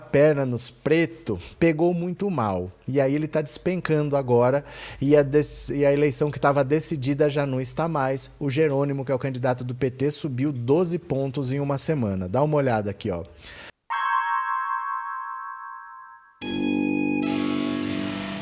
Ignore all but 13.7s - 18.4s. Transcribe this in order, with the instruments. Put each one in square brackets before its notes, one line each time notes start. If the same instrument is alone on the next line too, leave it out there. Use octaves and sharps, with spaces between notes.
[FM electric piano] A#5 C6 C#6 E6 G6 G#6
[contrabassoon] G1 [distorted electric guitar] G#5
[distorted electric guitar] C#5 E5
G2 E3